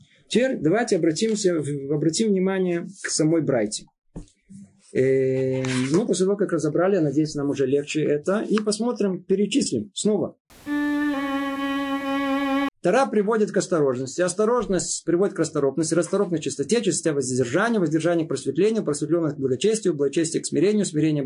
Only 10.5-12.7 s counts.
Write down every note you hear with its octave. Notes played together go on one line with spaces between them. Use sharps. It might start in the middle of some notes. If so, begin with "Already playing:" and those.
D4
C#4
C#4
C#4